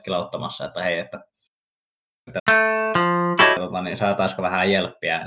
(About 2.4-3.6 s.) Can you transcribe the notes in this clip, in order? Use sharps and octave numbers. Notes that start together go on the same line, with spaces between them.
A3
F3
E4 F#4 G4 A4 C#5 D#5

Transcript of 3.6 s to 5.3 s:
tota, niin saataisiko vähän jelppiä.